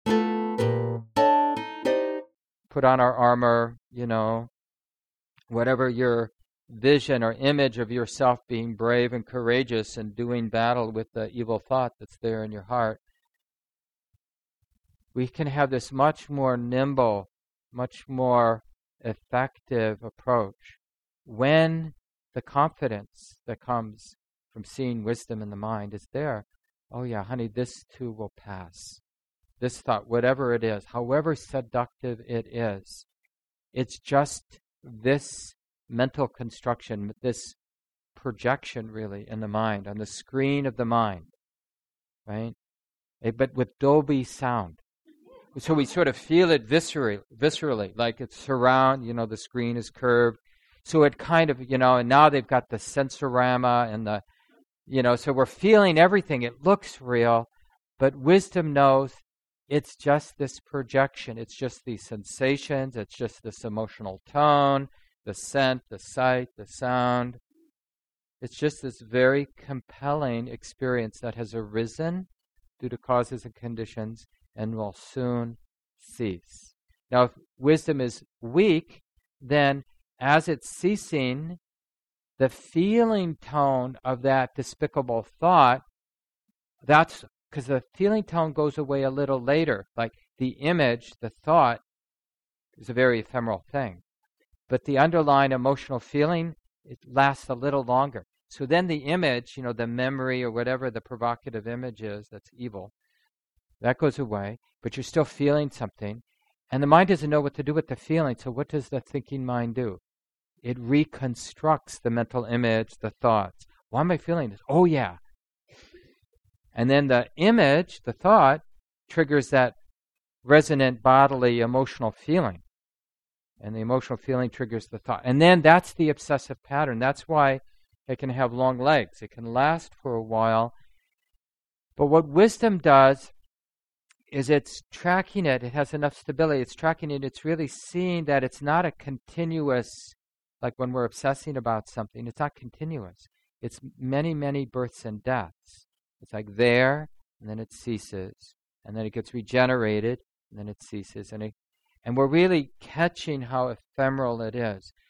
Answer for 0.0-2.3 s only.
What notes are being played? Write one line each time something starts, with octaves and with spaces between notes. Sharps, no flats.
A3 B3 F4 A4
A#2 C#3 G4 A#4 B4
D4 A4 C#5 D#5 G5 A5
D#4
D#4 G4 C5 D5 D#5